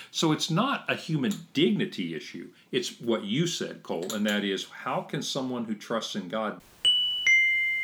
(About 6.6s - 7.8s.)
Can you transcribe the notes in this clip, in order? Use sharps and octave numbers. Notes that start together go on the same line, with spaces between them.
F#7
C7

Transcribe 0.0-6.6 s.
So it's not a human dignity issue. It's what you said, Cole, and that is how can someone who trusts in God